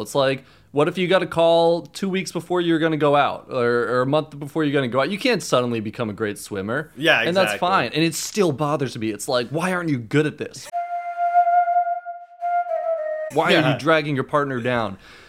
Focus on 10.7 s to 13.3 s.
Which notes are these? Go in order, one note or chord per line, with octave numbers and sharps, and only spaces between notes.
F5
F5
E5
D#5
E5
D#5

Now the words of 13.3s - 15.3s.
Why are you dragging your partner down?